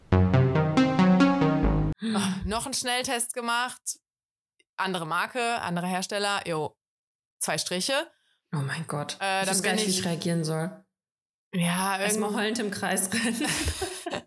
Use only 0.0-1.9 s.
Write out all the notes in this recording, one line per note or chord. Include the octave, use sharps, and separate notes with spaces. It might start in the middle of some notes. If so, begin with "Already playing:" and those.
F#2
C3
D#3
C4
F#3
C#4
D#3
G#1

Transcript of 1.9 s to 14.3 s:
Noch einen Schnelltest gemacht, andere Marke, andere Hersteller, jo, zwei Striche. Oh mein Gott. Äh, ich weiß gar nicht, wie ich- reagieren soll. Ja, Erstmal irgendwie. heulend im Kreis rennen.